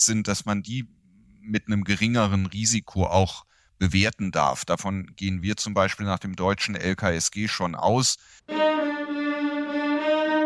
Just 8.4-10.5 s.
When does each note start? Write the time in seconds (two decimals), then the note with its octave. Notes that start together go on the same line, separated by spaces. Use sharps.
8.50 D#4
8.81 D4
9.10 D4
9.69 D4
10.00 D#4